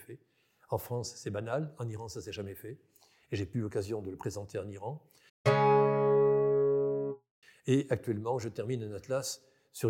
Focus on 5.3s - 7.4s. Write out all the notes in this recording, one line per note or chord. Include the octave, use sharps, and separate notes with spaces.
C#3 G#3 C#4